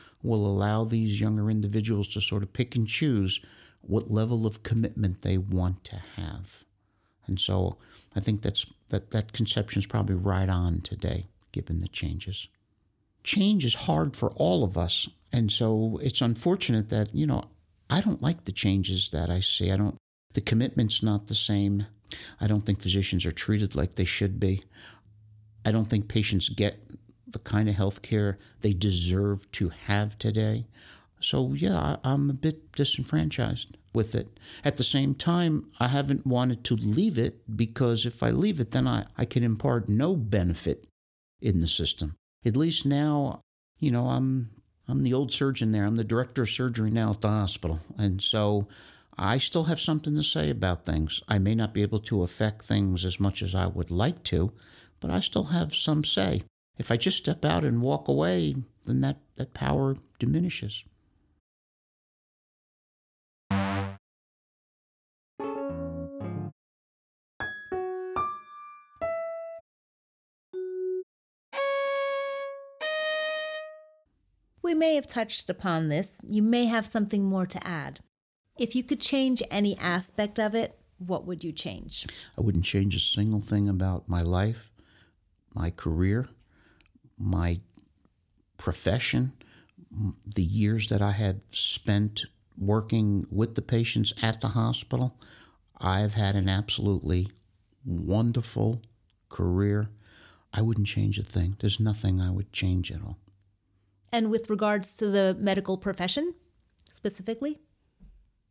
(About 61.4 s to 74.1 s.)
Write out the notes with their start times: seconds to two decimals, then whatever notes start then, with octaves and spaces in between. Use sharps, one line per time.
63.50 G2
65.40 C#4 G#4 A4 A5 C#6
65.55 C#4 C#5
65.69 E2
66.20 G#2 F3
66.36 D3
67.40 G#6
67.72 F#4
68.16 D6
69.02 E5
70.53 F#4
71.53 C#5
72.81 D#5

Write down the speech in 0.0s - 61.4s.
will allow these younger individuals to sort of pick and choose what level of commitment they want to have. And so I think that's that that conception is probably right on today, given the changes. Change is hard for all of us. And so it's unfortunate that, you know, I don't like the changes that I see. I don't the commitment's not the same. I don't think physicians are treated like they should be. I don't think patients get the kind of health care they deserve to have today. So, yeah, I'm a bit disenfranchised with it. At the same time, I haven't wanted to leave it because if I leave it, then I, I can impart no benefit in the system. At least now, you know, I'm I'm the old surgeon there. I'm the director of surgery now at the hospital. And so I still have something to say about things. I may not be able to affect things as much as I would like to, but I still have some say. If I just step out and walk away, then that, that power diminishes.